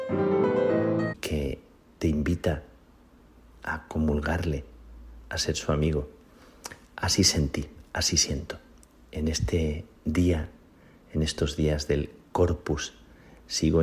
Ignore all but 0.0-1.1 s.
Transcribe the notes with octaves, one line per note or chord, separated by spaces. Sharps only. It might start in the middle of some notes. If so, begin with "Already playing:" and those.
Already playing: C5
F#2 D#3 G3
G4
A4
B2 A3 B4
C5
A2 E3 A3 D#5
D#5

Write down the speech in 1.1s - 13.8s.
que te invita a comulgarle, a ser su amigo. Así sentí, así siento. En este día, en estos días del corpus, sigo